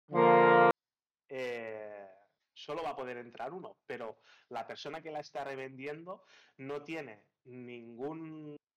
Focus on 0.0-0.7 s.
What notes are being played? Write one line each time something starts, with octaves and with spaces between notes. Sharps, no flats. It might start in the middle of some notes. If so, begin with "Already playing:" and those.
D3 F3 A#3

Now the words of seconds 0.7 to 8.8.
eh, solo va a poder entrar uno, pero la persona que la está revendiendo no tiene ningún